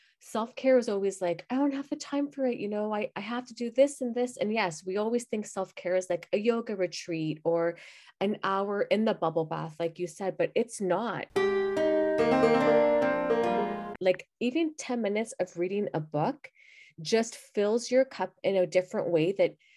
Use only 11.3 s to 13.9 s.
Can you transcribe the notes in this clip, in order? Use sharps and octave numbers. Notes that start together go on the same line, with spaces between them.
G#3 G4
D#4
D#3 A#3
C4
A#3
C4
D4
A#3
F3 C4
A#3
G3 F4
G#3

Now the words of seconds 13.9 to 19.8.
Like even 10 minutes of reading a book just fills your cup in a different way that